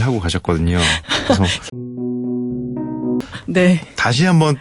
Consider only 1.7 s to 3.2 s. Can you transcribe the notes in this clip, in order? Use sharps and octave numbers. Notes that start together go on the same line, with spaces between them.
B2
B2
B2
C#2
D#4
B2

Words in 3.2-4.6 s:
네. 다시 한번